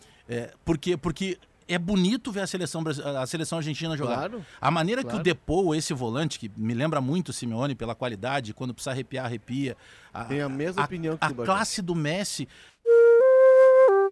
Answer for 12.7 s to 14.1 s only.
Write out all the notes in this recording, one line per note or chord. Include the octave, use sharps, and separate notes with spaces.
A#4
C5
G4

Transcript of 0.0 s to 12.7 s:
É, porque, porque é bonito ver a seleção, a seleção argentina jogar. Claro, a maneira claro. que o Depou, esse volante, que me lembra muito o Simeone pela qualidade, quando precisa arrepiar, arrepia. A, Tem a mesma a, opinião que A, a classe do Messi.